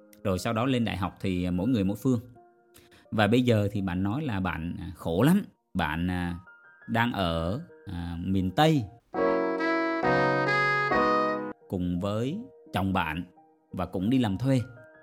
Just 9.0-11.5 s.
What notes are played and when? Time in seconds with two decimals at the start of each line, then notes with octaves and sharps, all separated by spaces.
9.14 F#3 A#3 C#4 E4
9.58 E4
10.03 C#3 F#3 B3 D#4
10.47 G#4
10.91 G#3 B3 D#4 F#4 D#5